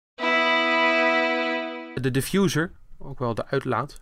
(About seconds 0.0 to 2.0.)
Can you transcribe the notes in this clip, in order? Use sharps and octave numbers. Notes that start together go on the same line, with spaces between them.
B3 E4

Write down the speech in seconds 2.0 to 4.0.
de diffuser, ook wel de uitlaat